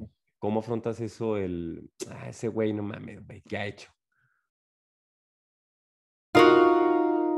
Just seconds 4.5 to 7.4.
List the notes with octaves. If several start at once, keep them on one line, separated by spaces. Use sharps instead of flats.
D#4 F4 F#4 A#4 F5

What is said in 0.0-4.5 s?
¿cómo afrontas eso? El, ah, ese güey, no mames, güey, ¿qué ha hecho?